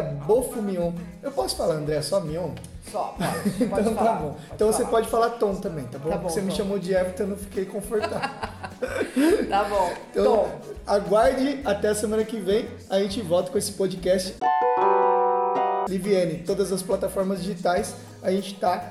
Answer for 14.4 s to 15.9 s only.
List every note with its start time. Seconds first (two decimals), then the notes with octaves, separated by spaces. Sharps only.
14.41 F#5 A5 C6
14.61 B4
14.77 F#3 G3
15.02 A#5
15.55 D#5 F5 F#5